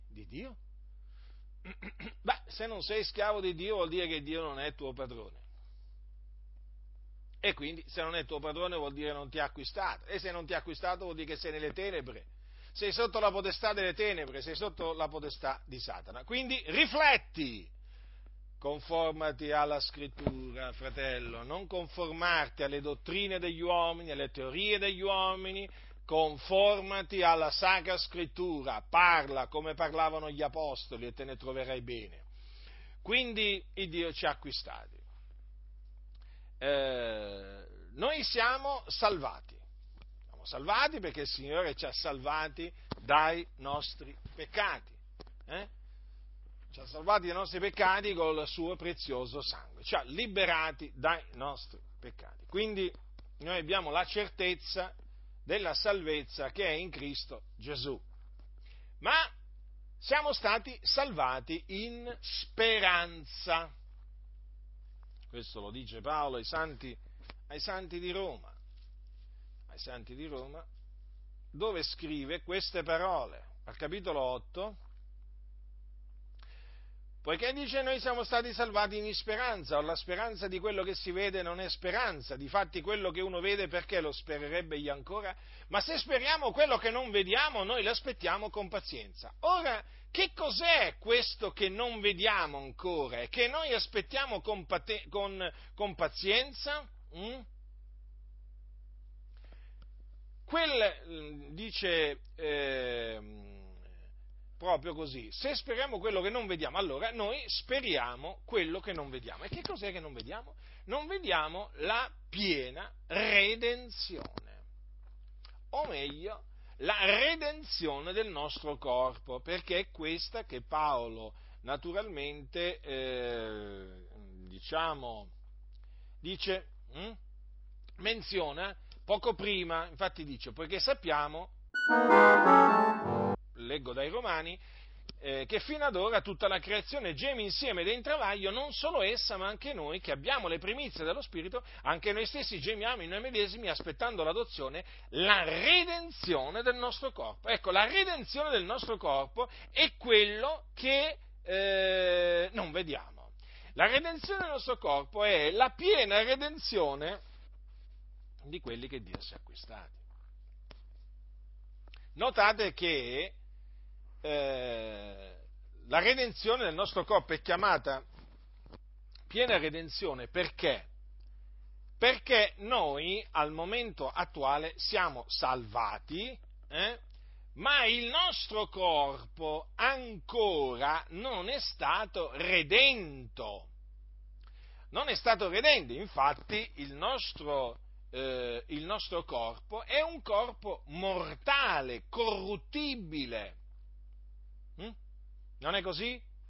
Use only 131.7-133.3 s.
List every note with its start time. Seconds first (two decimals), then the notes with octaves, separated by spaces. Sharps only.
131.75 F#6
131.90 A#3 B3 D#4
132.09 G#3 D#4 F4 G4 B4 F5
132.45 F#3 C#4 G4 A4 C#5
132.67 G#3 A3 A5
133.03 G2 A#2 D3 G3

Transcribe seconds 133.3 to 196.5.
leggo dai Romani, eh, che fino ad ora tutta la creazione geme insieme ed è in travaglio, non solo essa, ma anche noi che abbiamo le primizie dello Spirito, anche noi stessi gemiamo in noi medesimi aspettando l'adozione, la redenzione del nostro corpo. Ecco, la redenzione del nostro corpo è quello che eh, non vediamo. La redenzione del nostro corpo è la piena redenzione di quelli che Dio si è acquistati. Notate che eh, la redenzione del nostro corpo è chiamata piena redenzione perché? Perché noi al momento attuale siamo salvati, eh, ma il nostro corpo ancora non è stato redento. Non è stato redento, infatti il nostro, eh, il nostro corpo è un corpo mortale, corruttibile Hm? Non è così?